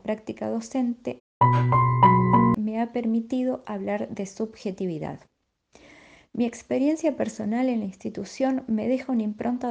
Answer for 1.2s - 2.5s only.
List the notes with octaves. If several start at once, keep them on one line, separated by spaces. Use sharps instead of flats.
B2 B5
B2 C6
F#3 B5
A#3 B5